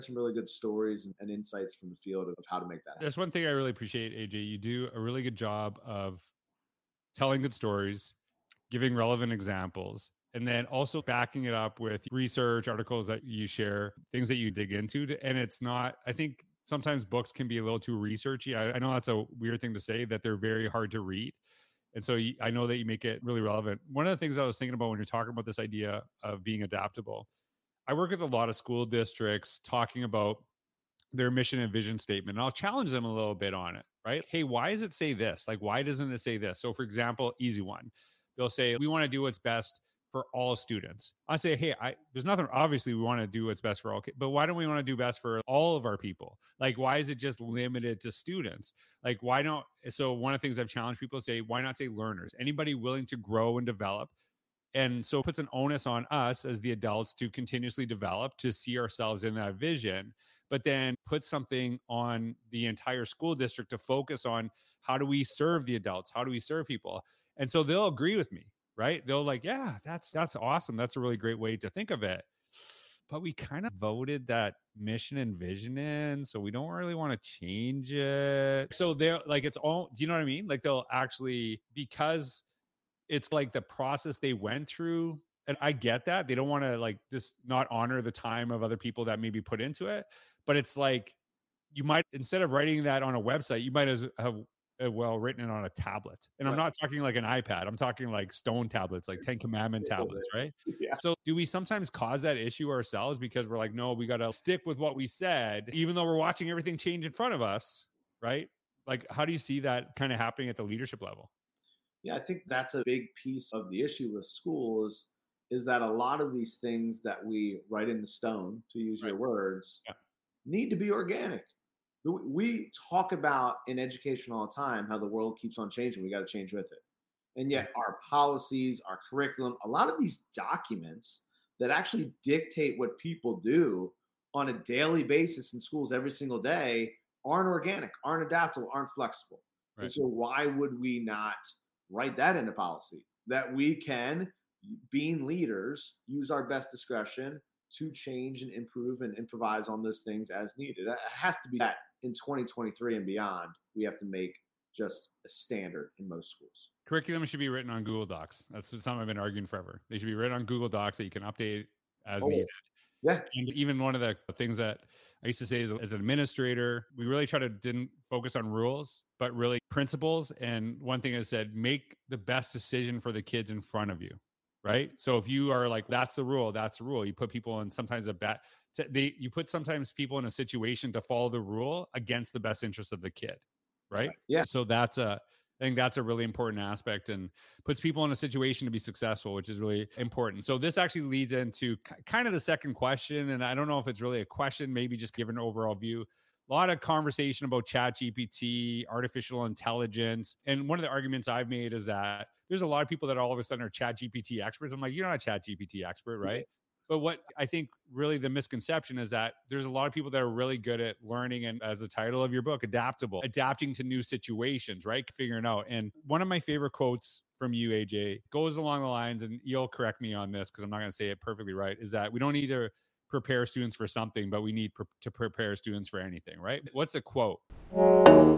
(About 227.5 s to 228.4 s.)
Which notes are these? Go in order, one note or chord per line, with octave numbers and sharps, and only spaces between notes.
F#3 G#3
D#2 E3 C#5